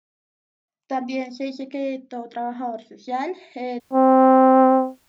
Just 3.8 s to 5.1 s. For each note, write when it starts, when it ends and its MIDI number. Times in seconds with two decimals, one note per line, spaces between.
3.93 4.89 60